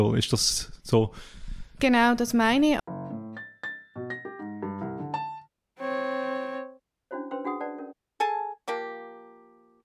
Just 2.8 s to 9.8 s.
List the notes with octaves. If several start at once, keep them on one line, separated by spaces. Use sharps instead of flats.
F#1
A2
A6
A6
B2
A#6
G4
G#2
G2
C2
D3
A5
C4 C#5
C#4 D4 E4 F#4 C5 C#5
C#4 B4 C5 G5 C6 E6
D4 F#4 G#4 F#5 D#6
B4 C#5 D5 F#5 A5
C#4 A#4
G#4 A4 G#5 A5
F3 A#3 G4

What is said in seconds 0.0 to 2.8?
Oder ist das so? Genau, das meine ich.